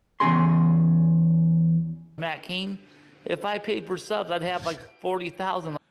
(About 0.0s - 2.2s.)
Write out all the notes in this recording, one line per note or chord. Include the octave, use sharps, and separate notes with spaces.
E2 A#2 C#3 G#4 C6